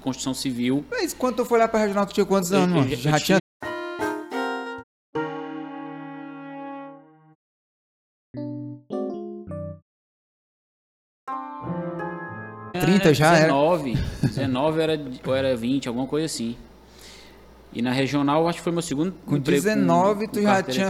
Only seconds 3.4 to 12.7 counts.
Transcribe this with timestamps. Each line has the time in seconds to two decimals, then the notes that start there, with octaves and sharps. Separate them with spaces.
3.63 D#4 F4 B4 D#5 B5 A#6
3.99 D#4 G#4 E5 A5 G6
4.31 C4 G4 A#4 F5 F#5
5.15 D#3 C#4 A#4
8.34 B2 D4
8.90 G#3 A3 C4 F#4 D5
9.10 G#3 F4
9.47 F#2 D#3 D5
11.28 C4 D4
11.63 E3 F3
11.99 G#4
12.29 A2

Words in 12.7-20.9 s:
30, já era. 19. 19 era, ou era 20, alguma coisa assim. E na regional, acho que foi meu segundo Com emprego 19 tu já de tinha